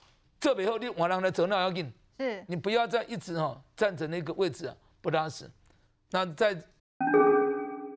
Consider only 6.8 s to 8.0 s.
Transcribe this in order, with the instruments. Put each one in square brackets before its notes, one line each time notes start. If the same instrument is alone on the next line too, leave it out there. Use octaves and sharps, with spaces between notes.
[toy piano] C#4
D4
G#4
C#4
G#4